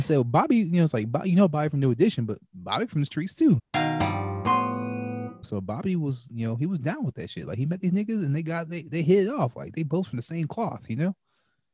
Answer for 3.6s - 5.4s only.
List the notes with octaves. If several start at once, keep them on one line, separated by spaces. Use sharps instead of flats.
B2 D#3 F5
G2 F3 G3
A2 B3 C6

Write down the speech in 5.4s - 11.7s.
So Bobby was, you know, he was down with that shit. Like he met these niggas and they got they they hit it off. Like they both from the same cloth, you know.